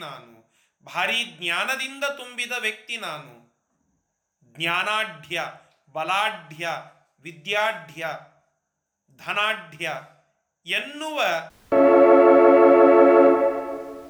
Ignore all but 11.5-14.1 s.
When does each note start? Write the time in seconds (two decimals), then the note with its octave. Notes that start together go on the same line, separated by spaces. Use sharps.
11.72 C#4 F4 A4 C#5 E5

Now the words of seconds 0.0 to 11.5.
ನಾನು. ಭಾರಿ ಜ್ಞಾನದಿಂದ ತುಂಬಿದ ವ್ಯಕ್ತಿ ನಾನು. ಜ್ಞಾನಾಢ್ಯ, ಬಲಾಢ್ಯ, ವಿದ್ಯಾಢ್ಯ, ಧನಾಢ್ಯ ಎನ್ನುವ